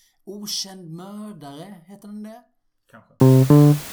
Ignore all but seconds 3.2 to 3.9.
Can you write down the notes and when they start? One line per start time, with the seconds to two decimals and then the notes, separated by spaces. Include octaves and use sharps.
3.21 C3
3.50 D3